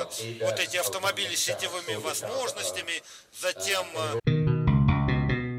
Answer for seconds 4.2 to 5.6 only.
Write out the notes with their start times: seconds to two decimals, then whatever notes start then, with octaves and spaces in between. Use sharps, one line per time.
4.27 B2 D#3
4.47 B2
4.67 C#2
4.88 C#2
5.08 B2
5.29 B2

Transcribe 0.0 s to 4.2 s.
вот эти автомобили с сетевыми возможностями, затем